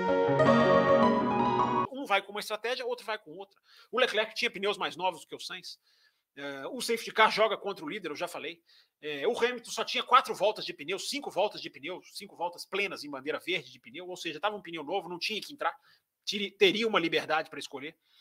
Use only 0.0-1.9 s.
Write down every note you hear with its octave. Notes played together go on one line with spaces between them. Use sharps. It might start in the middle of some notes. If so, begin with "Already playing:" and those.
Already playing: F#3 A#4
C#4
C#3
D#5
A#3 C#5
D#5
F#3
C#5
C#4
C#5
G#3 B5
B2
G#5
B2 A#5
B5
B3 C#6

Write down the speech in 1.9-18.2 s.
Um vai com uma estratégia, outro vai com outra. O Leclerc tinha pneus mais novos do que o Sainz. É, o safety car joga contra o líder, eu já falei. É, o Hamilton só tinha quatro voltas de pneu, cinco voltas de pneu, cinco voltas plenas em bandeira verde de pneu, ou seja, estava um pneu novo, não tinha que entrar, teria uma liberdade para escolher.